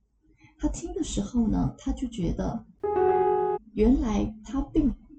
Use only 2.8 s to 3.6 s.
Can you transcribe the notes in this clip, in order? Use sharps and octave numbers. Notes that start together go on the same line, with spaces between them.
G#4
F#4
G#4